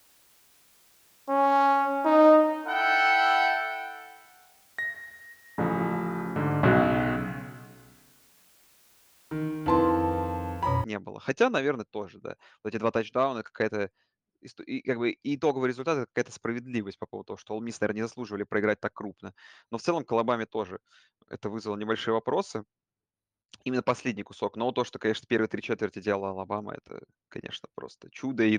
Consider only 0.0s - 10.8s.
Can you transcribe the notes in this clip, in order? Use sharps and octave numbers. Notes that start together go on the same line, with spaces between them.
C#4
D#4
E4 A4 F#5 G5
A#6
A1 C#3 F3
G#2 D3
B1 C#3 F#4
D#3
F2 D#3 E4 B4 A5 C6
F2 B2 C#4 A#5 B5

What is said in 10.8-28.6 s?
не было. Хотя, наверное, тоже, да. Вот эти два тачдауна какая-то и как бы итоговый результат это какая-то справедливость по поводу того, что All Miss, наверное, не заслуживали проиграть так крупно. Но в целом Колобами тоже это вызвало небольшие вопросы. Именно последний кусок. Но то, что, конечно, первые три четверти делала Алабама, это, конечно, просто чудо. И